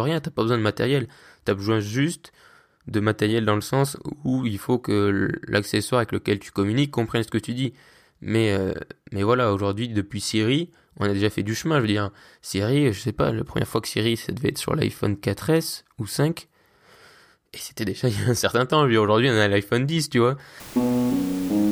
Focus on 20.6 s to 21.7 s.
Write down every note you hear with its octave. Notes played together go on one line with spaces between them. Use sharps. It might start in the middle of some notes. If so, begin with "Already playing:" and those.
B2
F#2
G#2